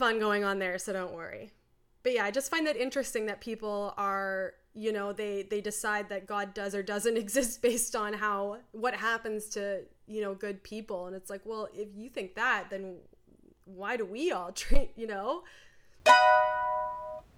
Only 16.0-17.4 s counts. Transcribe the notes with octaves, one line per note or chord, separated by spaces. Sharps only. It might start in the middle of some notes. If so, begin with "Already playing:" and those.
D#5 F#5 B5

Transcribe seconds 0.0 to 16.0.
fun going on there, so don't worry. But yeah, I just find that interesting that people are, you know, they they decide that God does or doesn't exist based on how what happens to, you know, good people and it's like, well, if you think that, then why do we all treat, you know?